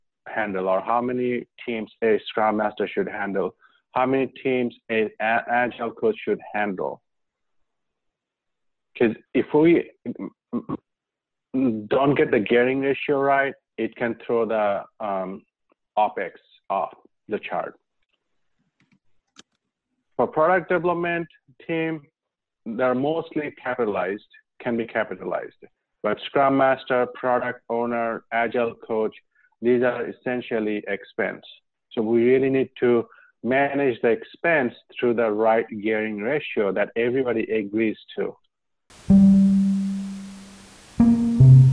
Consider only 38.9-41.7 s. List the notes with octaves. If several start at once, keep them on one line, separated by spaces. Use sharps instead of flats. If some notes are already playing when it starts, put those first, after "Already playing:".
G3
A#3
C3